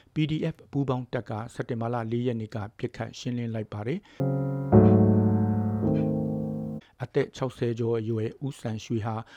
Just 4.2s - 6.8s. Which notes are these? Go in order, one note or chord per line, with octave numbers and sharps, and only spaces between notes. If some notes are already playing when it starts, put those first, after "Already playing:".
Already playing: C#3 F#3 C4
G#2 F#3 A3
D#3 A3 C4